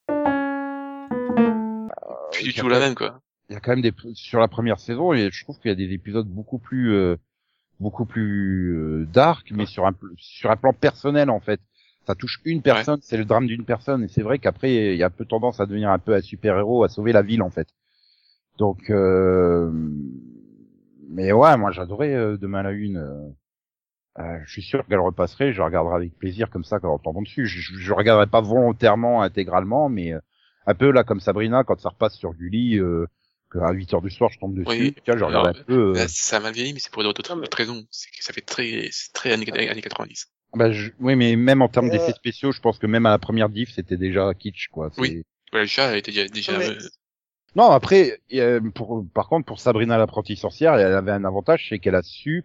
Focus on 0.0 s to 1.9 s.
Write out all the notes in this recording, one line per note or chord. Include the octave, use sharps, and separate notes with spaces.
D4
C#4
B3
B3
A#3
A3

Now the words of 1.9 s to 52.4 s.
plus du tout la même, quoi. Il y a quand même des sur la première saison je trouve qu'il y a des épisodes beaucoup plus euh, beaucoup plus euh, dark, mais sur un sur un plan personnel en fait. Ça touche une personne, c'est le drame d'une personne et c'est vrai qu'après il y a un peu tendance à devenir un peu un super héros, à sauver la ville en fait. Donc euh, mais ouais, moi j'adorais euh, demain à la une. Euh, je suis sûr qu'elle repasserait, je la regarderai avec plaisir comme ça quand on tombe dessus. Je, je, je regarderai pas volontairement, intégralement, mais euh, un peu là comme Sabrina quand ça repasse sur Gulli, euh, qu'à 8 heures du soir je tombe dessus. Oui. Tiens, je regarde Alors, un peu. euh, Là, ça a mal vieilli, mais c'est pour d'autres Non, mais- d'autres raisons. C'est que ça fait très, très années, années 90. bah, je- oui, mais même en termes Euh, d'effets spéciaux, je pense que même à la première diff, c'était déjà kitsch, quoi. Oui. Voilà, le chat était déjà, déjà mais- euh, Non, après, pour, par contre, pour Sabrina l'apprentie sorcière, elle avait un avantage, c'est qu'elle a su